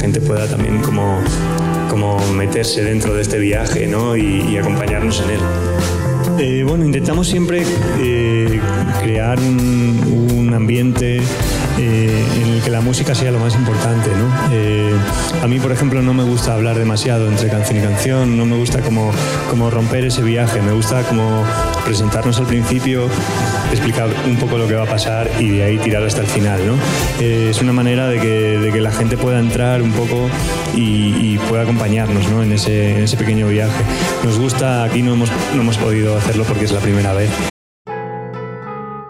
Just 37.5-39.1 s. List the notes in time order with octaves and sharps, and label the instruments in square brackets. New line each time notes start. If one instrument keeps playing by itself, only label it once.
[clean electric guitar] B1 F3 G#5 [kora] A4 B4
[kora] A4 B4
[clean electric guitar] C#2 G#4 [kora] A4